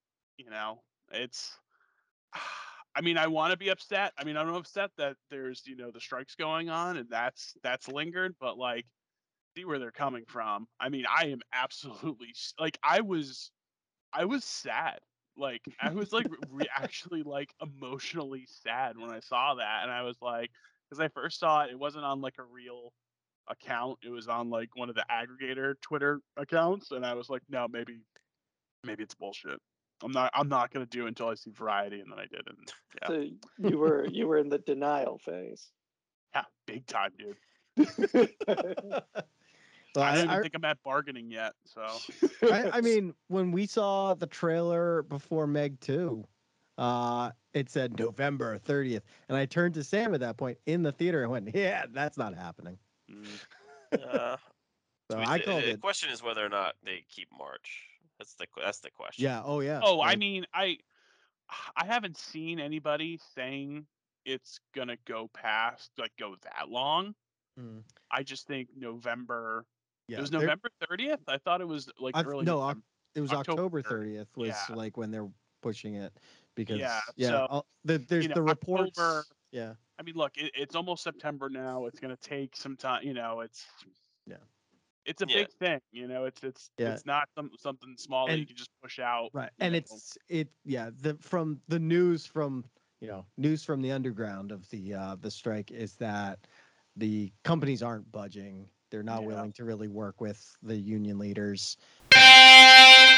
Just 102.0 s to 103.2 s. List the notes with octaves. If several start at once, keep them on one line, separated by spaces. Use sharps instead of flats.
C5 G5